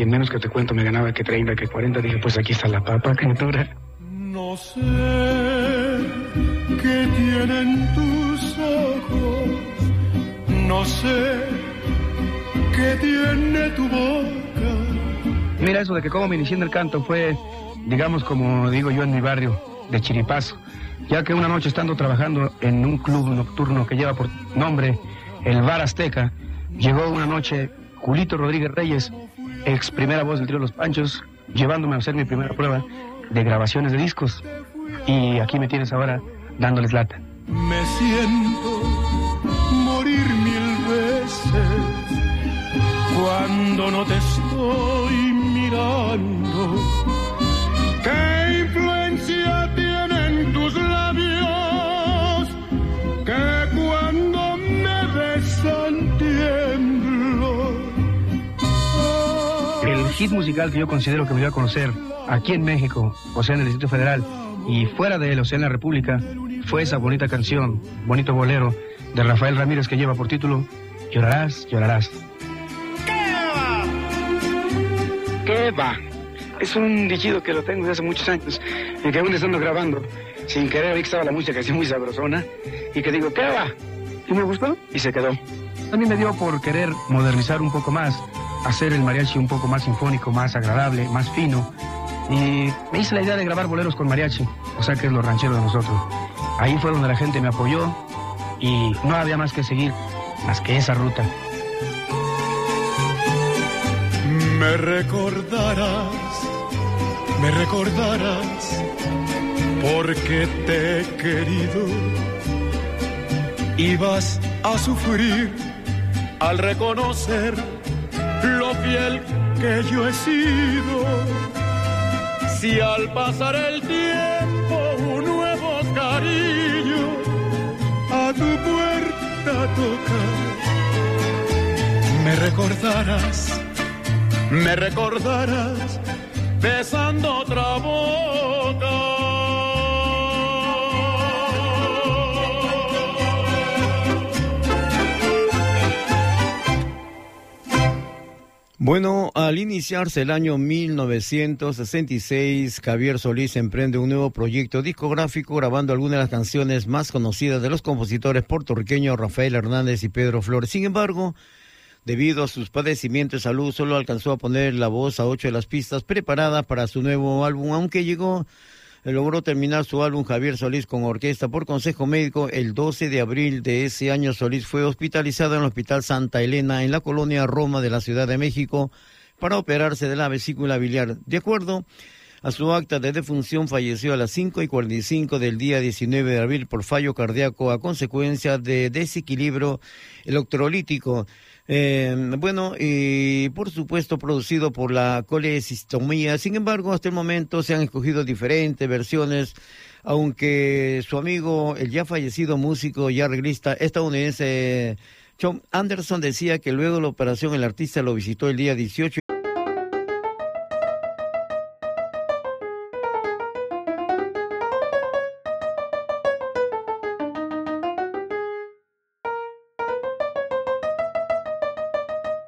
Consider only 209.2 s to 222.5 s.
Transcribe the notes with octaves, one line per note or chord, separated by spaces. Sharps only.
G4
G#4
F4
G4
F#4
G4
G#4
A4
D#5
E5
D#5
E5
D#5
E5
D#5
E5
D#5
D#5
E5
D#5
D5
C5
G#4
B4
A#4
A4
G#4
A#4
B4
F4
E4
F4
F#4
G4
G#4
G#4
A#4
C5
D5
C#5
C5
C#5
D#5
D#5
D5
D5
D5
C#5
C5
B4
A4
A4
G#4
D4
D#4
D#4
D#4
F4
F#4
G4
G#4
A#4
A#4
B4
C5
D5
C#5
C5
C5
D#5
E5
E5
E5
D#5
D5
D#5
D5
D#5
D#5